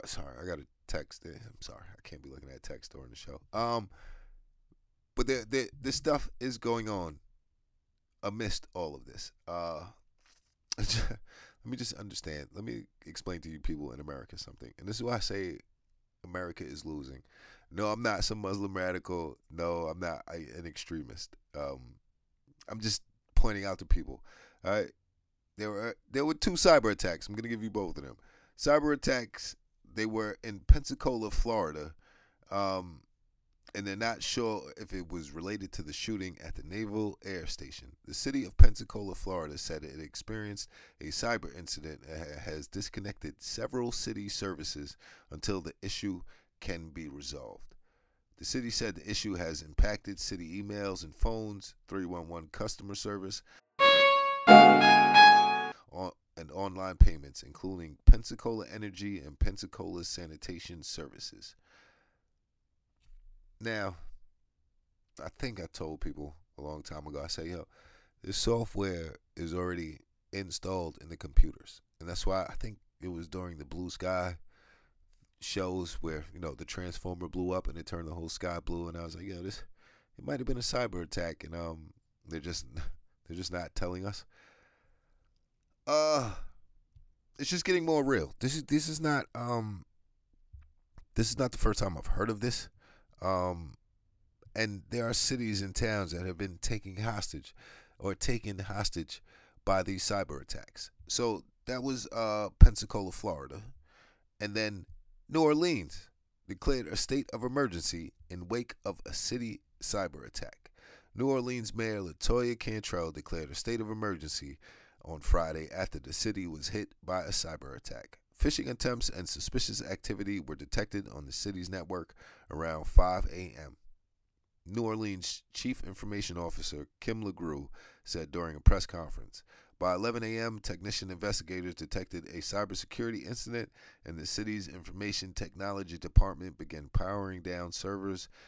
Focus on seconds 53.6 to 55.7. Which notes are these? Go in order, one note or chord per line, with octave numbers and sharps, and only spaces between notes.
C#5
D3 G#3 B3 F#4 F5
G#5
G#5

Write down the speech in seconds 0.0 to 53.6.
Sorry, I got a text. I'm sorry, I can't be looking at text during the show. Um, but there, there, this stuff is going on amidst all of this. Uh, let me just understand. Let me explain to you people in America something. And this is why I say America is losing. No, I'm not some Muslim radical. No, I'm not I, an extremist. Um, I'm just pointing out to people. All right, there were there were two cyber attacks. I'm gonna give you both of them. Cyber attacks. They were in Pensacola, Florida. Um, and they're not sure if it was related to the shooting at the Naval Air Station. The city of Pensacola, Florida said it experienced a cyber incident and has disconnected several city services until the issue can be resolved. The city said the issue has impacted city emails and phones, 311 customer service,